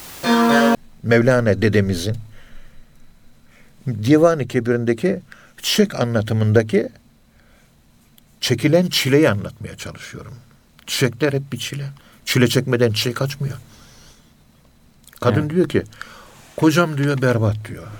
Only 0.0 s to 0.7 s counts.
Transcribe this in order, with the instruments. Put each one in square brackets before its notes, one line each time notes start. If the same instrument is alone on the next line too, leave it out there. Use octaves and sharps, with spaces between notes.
[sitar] E3 [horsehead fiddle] A#3
[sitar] C#3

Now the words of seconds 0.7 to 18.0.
Mevlana dedemizin Divan-ı Kebir'indeki çiçek anlatımındaki çekilen çileyi anlatmaya çalışıyorum. Çiçekler hep bir çile. Çile çekmeden çiçek açmıyor. Kadın Evet. diyor ki kocam diyor berbat diyor.